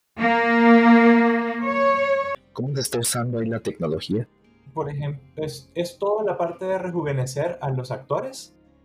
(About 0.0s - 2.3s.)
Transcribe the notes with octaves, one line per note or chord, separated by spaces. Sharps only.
A#3
C#5